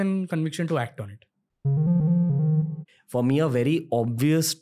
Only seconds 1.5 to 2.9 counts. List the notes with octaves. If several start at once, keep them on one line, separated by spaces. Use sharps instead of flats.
C#3
D#3
F3
D#3
F3
C#3
D#3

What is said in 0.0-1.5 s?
and conviction to act on it